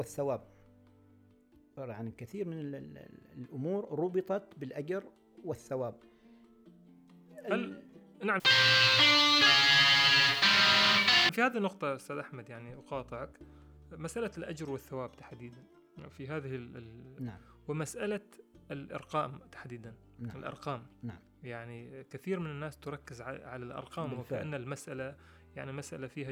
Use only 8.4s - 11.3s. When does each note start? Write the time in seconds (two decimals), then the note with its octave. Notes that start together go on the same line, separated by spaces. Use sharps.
8.46 C5 A#5
8.99 D4
9.42 G#4 F5
10.43 G3 G#3
11.09 B3 F4